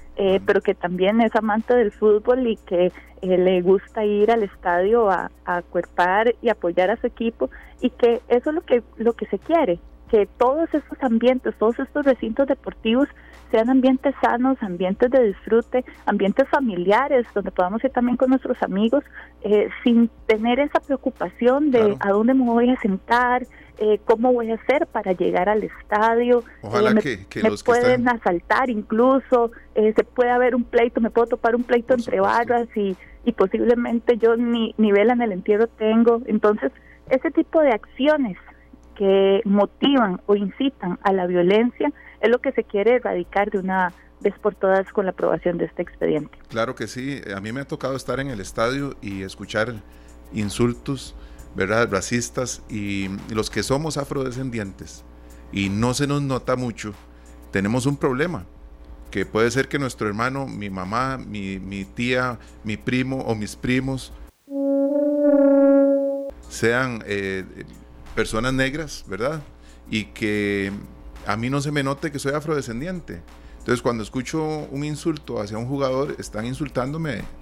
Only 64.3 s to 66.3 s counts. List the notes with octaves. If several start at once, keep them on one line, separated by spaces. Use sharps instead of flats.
C#4
D4
C#4